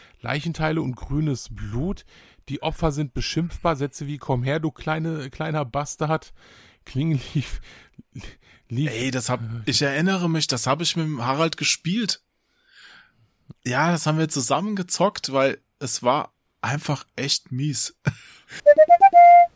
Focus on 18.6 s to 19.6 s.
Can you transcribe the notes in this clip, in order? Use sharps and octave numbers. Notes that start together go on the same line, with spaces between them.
D5
D#5
F5
G5
F5